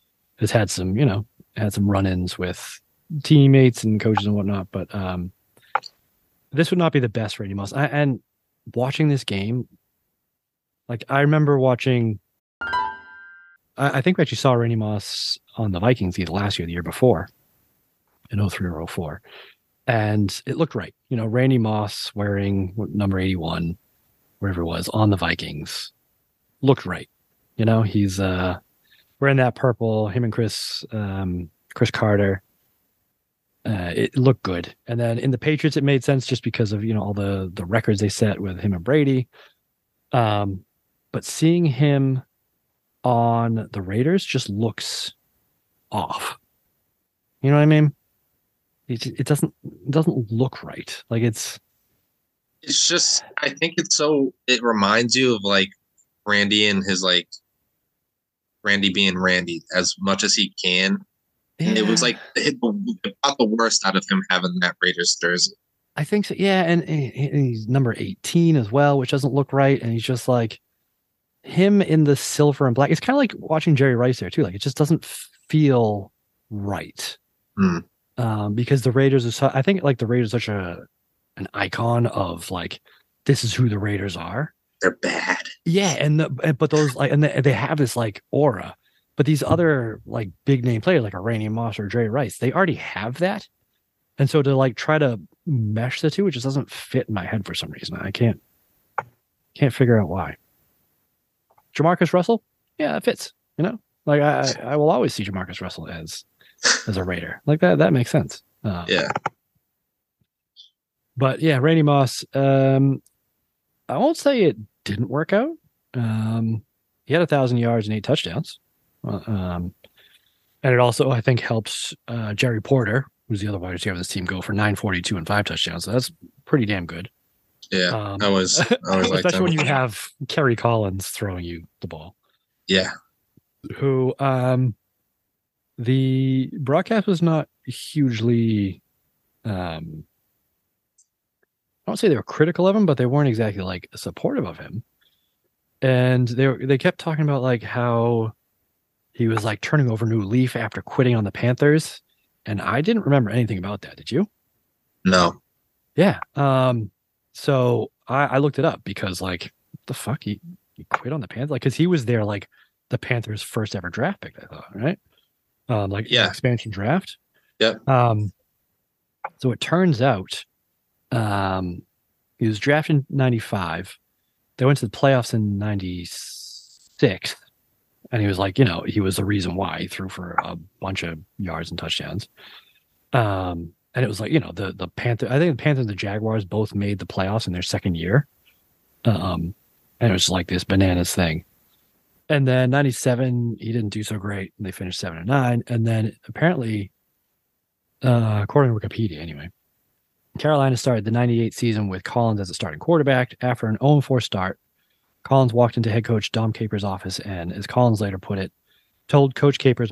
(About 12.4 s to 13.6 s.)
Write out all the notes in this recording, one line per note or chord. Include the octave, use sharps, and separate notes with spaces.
F6
G6
B5
A5
G6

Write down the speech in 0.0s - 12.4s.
Has had some, you know, had some run ins with teammates and coaches and whatnot. But um, this would not be the best Randy Moss. I, and watching this game, like I remember watching.